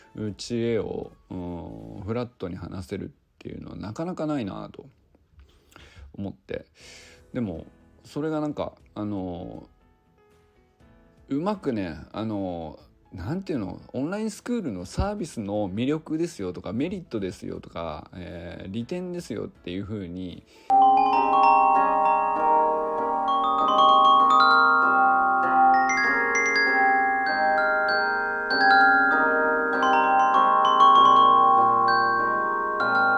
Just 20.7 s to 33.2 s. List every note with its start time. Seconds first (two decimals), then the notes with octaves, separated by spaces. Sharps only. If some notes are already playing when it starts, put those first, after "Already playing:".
Already playing: C#3 G3 C4 G4
20.82 C6
20.97 G#5
21.06 C6
21.13 C4 D#4 G4 A#5
21.23 C6
21.33 C#6
21.43 A#5
21.75 G3 C#4 G#4 D#5
22.05 A#5
22.35 D#3 A#3 D#4 A#4
22.97 G3 A#3 C#4
23.28 C#6
23.44 D#6
23.58 G#3 C4 D#4 D#6
23.68 C6
23.78 C#6
23.89 C#6
24.05 C#6
24.20 C4 D#4 A#4 C#6
24.30 D#6
24.40 F6
24.51 F6
24.82 G3 C4 F4 C5
25.43 C3 F3 C4
25.74 A#6
25.89 C7
25.97 G#6
26.04 A#3 C#4 G#4 A#6
26.35 C7
26.46 C7
26.56 G#6
26.66 C4 G4 C5
27.26 G#3 C4 D#4 G6
27.58 F6
27.88 A#3 D#4 G#4 C5 G6
28.50 C#3 G3 C4 G6
28.61 G#6
28.71 F6
28.81 F6
29.11 D#3 A#3 D#4 D#6
29.73 G3 C4 G4 G6
29.83 C6
29.93 A#5
30.04 C6
30.19 C6
30.34 G#3 C4 G4 C#6
30.65 C6
30.80 C#6
30.95 A#2 G3 C4 C#6
31.05 C6
31.16 C#6
31.57 A#2 G3 C4
31.88 G6
32.19 G#3 D#4 A#4
32.80 A#2 F3 G#3 C4 F6
32.95 F6